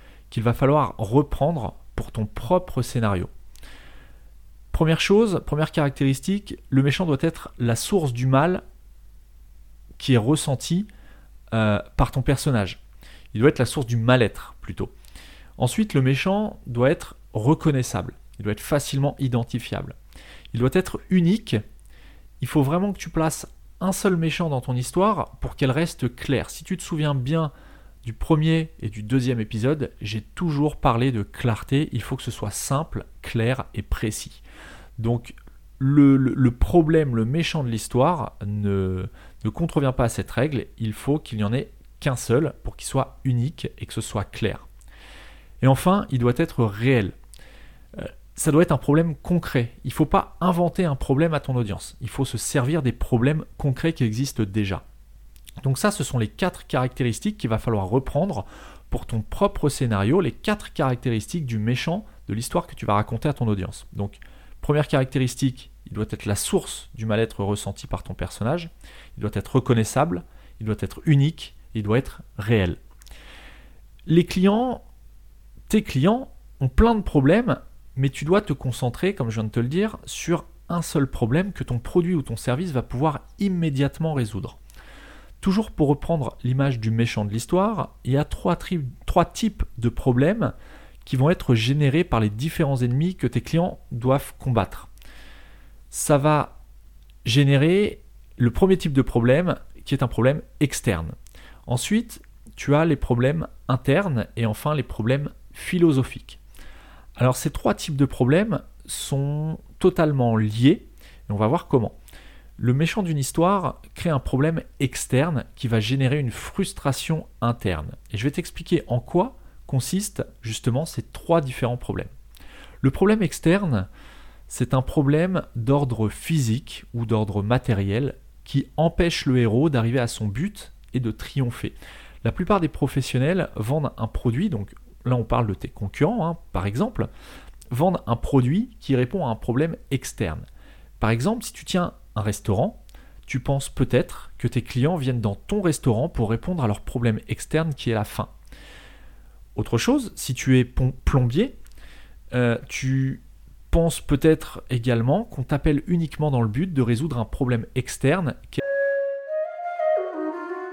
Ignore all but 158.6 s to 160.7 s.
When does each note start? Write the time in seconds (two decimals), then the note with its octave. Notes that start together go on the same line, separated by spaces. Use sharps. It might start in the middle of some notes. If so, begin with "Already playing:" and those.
Already playing: C#5
159.27 D#5
159.44 F5
159.62 F5
159.79 D#5
159.96 F#4
160.13 D#4
160.31 F4
160.49 F#4